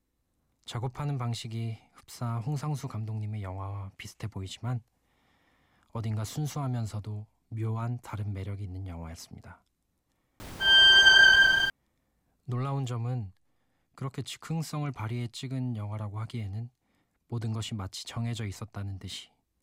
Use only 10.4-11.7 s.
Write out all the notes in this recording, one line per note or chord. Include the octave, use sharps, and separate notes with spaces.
G6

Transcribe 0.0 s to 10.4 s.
작업하는 방식이 흡사 홍상수 감독님의 영화와 비슷해 보이지만 어딘가 순수하면서도 묘한 다른 매력이 있는 영화였습니다.